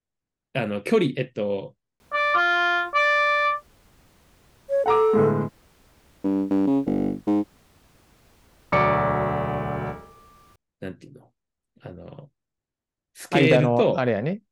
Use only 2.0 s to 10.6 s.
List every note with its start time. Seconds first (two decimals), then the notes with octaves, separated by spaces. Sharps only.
2.13 D5
2.35 F4
2.95 D5
4.70 C#5
4.86 A4 F#5 A#5 D6
5.13 G1 A2 G#3
6.24 G2
6.50 G2
6.67 C#3
6.86 G1
7.27 G#2
8.72 E1 D2 F#3 D5 D6 C#7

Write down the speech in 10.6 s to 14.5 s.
なんていうの？あの、スケー間ルとの、あ、れやね。